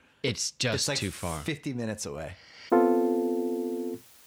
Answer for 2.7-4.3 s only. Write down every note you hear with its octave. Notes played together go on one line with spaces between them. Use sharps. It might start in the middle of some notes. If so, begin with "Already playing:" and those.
B3 C4 F4 A4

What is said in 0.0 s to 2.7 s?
it's just It's like too far Fifty minutes away.